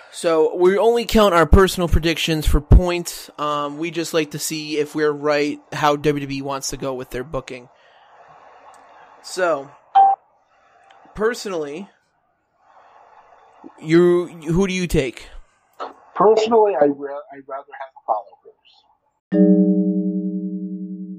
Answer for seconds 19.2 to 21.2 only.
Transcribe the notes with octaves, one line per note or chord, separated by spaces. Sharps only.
F#3 G3 D#4 G#4 D5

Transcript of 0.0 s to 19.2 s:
so we only count our personal predictions for points. Um, we just like to see if we're right how WWE wants to go with their booking. So, personally, you who do you take? Personally, I ra- I'd rather have Apollo Crews.